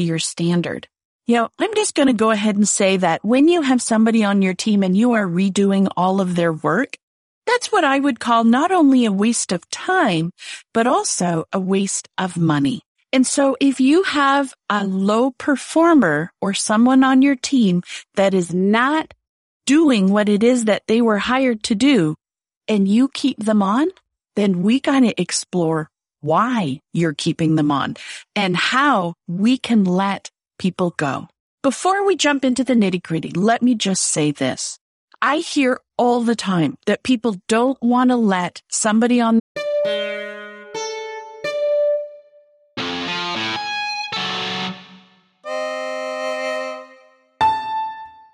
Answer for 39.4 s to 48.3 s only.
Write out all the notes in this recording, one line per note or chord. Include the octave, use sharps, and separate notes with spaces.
D5
G#3
A4
D5
C2 F2
F3
A2
G#5
F#3 A4
C4 D#5
A5